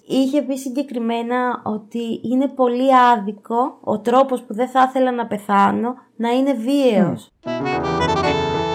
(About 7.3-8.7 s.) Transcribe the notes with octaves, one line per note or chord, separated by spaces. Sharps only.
B2 E4
C#3 F#4
E2 E3
E2 E3 G4
F#2 F#3 B4
A4
G4
C#3 D4 F#4 A4
E3